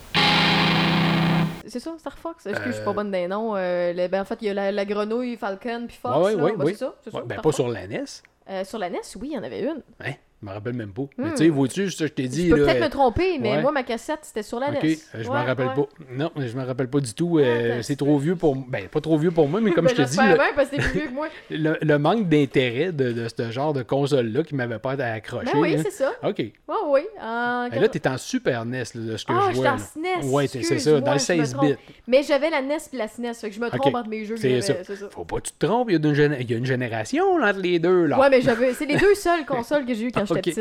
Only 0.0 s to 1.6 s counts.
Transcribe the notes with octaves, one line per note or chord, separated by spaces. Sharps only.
E3 G3 C4 G#4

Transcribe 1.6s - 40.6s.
C'est ça, Star Fox? Excuse, je suis Euh, pas bonne des noms. Euh, le- ben, en fait, il y a la, la grenouille, Falcon, puis Fox. Ouais, Ben, oui. C'est ça, c'est Ouais, ben, pas sur la NES. Euh, sur la NES, oui, il y en avait une. Hein? Je me rappelle même pas. Mais tu sais, vois-tu, ça, je t'ai dit. Je peux peut-être me tromper, mais ouais. moi, ma cassette, c'était sur la Ok, NES. euh, je Ouais, m'en rappelle ouais. pas. Non, je me rappelle pas du tout. euh, Ah, c'est trop vieux pour. Ben, pas trop vieux pour moi, mais comme Ben, je te dis, le, parce que plus vieux que moi. le, le manque d'intérêt de, de ce genre de console-là qui m'avait pas accroché. Ben oui, c'est ça. OK. Oui, oui. En Et là, t'es en Super NES, là, de ce que Ah, je vois. en là. SNES. Ouais, c'est ça, dans le je me 16 trompe. bits. Mais j'avais la NES puis la SNES, fait que je me trompe entre mes jeux C'est ça. Faut pas que tu te trompes, il y a une, génération entre les deux. Là. Ouais, mais j'avais. C'est les deux seules consoles que j'ai eues quand j'étais Ok.